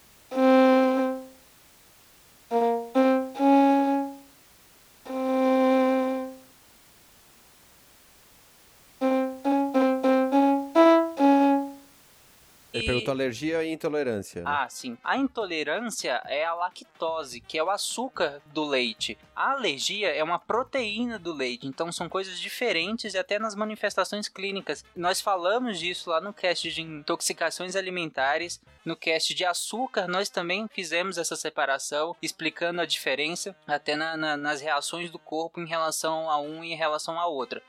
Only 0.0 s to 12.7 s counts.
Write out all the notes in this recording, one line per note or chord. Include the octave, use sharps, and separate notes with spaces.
C4
A#3
C4
C#4
C4
C4
C#4
C4
C4
C#4
E4
C#4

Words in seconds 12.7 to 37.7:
Ele perguntou alergia e intolerância. né? Ah, sim. A intolerância é a lactose, que é o açúcar do leite. A alergia é uma proteína do leite, então são coisas diferentes e até nas manifestações clínicas. Nós falamos disso lá no cast de intoxicações alimentares, no cast de açúcar, nós também fizemos essa separação, explicando a diferença até na- na- nas reações do corpo em relação a um e em relação a outra.